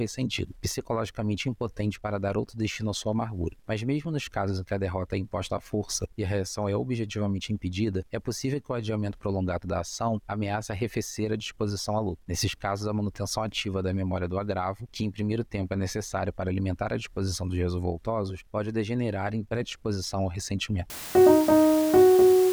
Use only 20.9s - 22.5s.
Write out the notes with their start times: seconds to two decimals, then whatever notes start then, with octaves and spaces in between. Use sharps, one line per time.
21.15 F#4
21.26 D#4
21.48 D#4
21.94 F#4
22.19 F#4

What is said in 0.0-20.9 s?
ressentido, psicologicamente impotente para dar outro destino à sua amargura. Mas mesmo nos casos em que a derrota é imposta à força e a reação é objetivamente impedida, é possível que o adiamento prolongado da ação ameace arrefecer a disposição à luta. Nesses casos, a manutenção ativa da memória do agravo, que em primeiro tempo é necessária para alimentar a disposição dos revoltosos, pode degenerar em predisposição ao ressentimento.